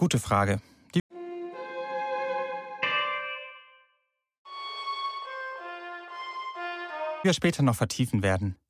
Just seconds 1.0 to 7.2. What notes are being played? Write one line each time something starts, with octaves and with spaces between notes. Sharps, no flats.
F4
C5 G#5
C5 D5
C#6
C5
F4
C6
F4
D#4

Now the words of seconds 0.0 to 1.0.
gute Frage, die